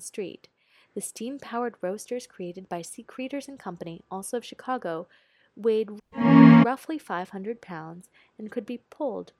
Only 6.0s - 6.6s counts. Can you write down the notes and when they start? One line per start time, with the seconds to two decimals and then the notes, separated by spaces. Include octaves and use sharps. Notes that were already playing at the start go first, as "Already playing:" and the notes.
6.16 E3 A#3 C#4